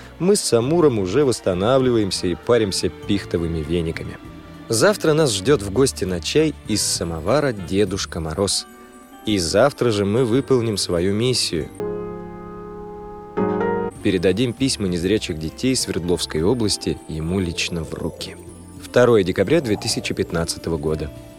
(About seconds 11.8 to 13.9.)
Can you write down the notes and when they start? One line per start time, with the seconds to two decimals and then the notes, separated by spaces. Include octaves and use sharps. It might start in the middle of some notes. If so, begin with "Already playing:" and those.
Already playing: G#2 F3 G#3 G#4
13.37 G#2 F#3 G#4
13.60 A#4